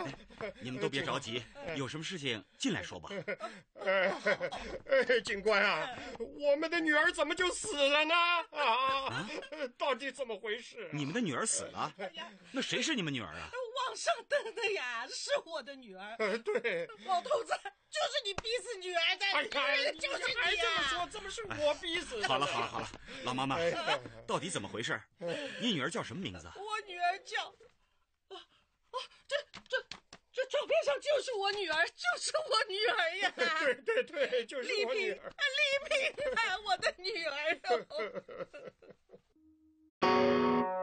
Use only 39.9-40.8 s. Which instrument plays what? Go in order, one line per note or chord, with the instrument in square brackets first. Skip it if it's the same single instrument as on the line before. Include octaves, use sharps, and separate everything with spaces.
[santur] F#3 [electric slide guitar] B3 G#4 C#5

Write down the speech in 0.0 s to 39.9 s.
你们都别着急，有什么事情进来说吧。哎，警官啊，我们的女儿怎么就死了呢？啊，到底怎么回事？你们的女儿死了？那谁是你们女儿啊？往上登的呀，是我的女儿。对，老头子，就是你逼死女儿的。哎呀，就是你还这么说，怎么是我逼死的？好了好了好了，老妈妈，到底怎么回事？你女儿叫什么名字？我女儿叫……啊啊，这这这照片上就是我女儿，就是我女儿呀！对对对，就是我女儿，丽萍啊，我的女儿。